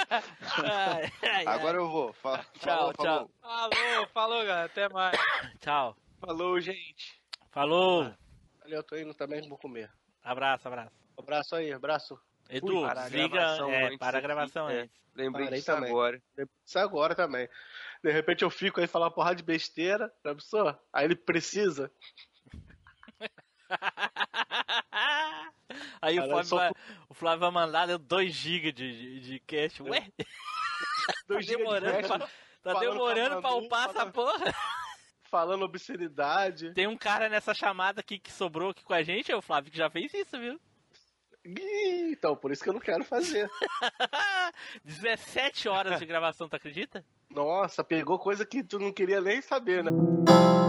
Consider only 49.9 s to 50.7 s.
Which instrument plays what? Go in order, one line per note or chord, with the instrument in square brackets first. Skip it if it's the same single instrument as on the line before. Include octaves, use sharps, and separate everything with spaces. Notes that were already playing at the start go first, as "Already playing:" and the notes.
Already playing: [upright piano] C3 E3
F3
[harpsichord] C3 F3 C4 E4 [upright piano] G3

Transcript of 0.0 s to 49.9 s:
Ai, ai, ai. Agora eu vou. Fa- Tchau, falou, falou. Falou, falou, galera. Até mais. Tchau. Falou, gente. Falou. Valeu, eu tô indo também, vou comer. Abraço, abraço. Abraço aí, abraço. Edu, parar a desliga. gravação É, para a aqui, gravação é. antes. Lembrei disso também. agora. Isso agora também. De repente eu fico aí falar uma porrada de besteira, já pensou? Aí ele precisa. Aí o Caralho, Flávio, só- vai, o Flávio vai mandar 2 GB de, de, de cash. Ué? Tá Dois gigas de demorando, cash, pra, tá falando demorando pra upar essa falando- porra. Falando obscenidade. Tem um cara nessa chamada aqui que sobrou aqui com a gente, é o Flávio, que já fez isso, viu? Então, por isso que eu não quero fazer. 17 horas de gravação, tu acredita? Nossa, pegou coisa que tu não queria nem saber, né?